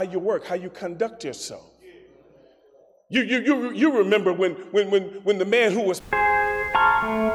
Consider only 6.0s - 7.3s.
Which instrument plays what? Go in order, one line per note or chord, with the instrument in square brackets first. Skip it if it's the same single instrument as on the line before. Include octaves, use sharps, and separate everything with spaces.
[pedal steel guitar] G#4 C5
A5 A#5 C6 C#6 F6
A3